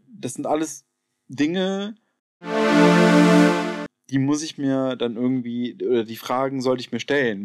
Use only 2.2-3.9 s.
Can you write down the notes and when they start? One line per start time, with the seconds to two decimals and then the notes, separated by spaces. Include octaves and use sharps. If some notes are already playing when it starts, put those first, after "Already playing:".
2.41 F3 A3 D4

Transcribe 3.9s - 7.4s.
die muss ich mir dann irgendwie, oder die Fragen sollte ich mir stellen.